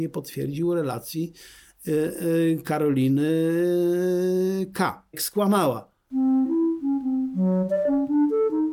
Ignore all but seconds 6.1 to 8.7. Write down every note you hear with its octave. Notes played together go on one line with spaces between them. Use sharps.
C4
E4
C#4
C4
F#3
D5
C#4
D4
A4
D#4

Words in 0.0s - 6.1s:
nie potwierdził relacji e, Karoliny K. Skłamała